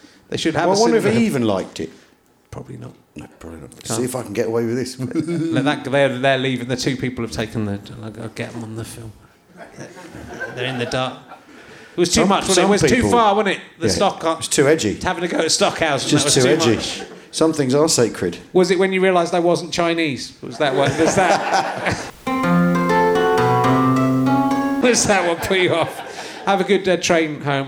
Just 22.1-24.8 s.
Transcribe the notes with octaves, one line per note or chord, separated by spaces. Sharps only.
C4
F3
C5
A4
F#4
B2
C3
E5
C#4
C#5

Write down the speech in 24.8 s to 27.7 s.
was that what put you off? Have a good uh, train home.